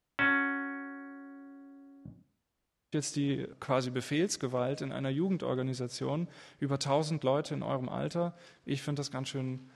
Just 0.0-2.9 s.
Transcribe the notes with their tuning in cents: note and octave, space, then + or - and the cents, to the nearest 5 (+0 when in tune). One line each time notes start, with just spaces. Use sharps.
C#4 +0 F#4 +0 A5 +0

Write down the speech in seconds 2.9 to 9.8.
jetzt die quasi Befehlsgewalt in einer Jugendorganisation über tausend Leute in eurem Alter, ich finde das ganz schön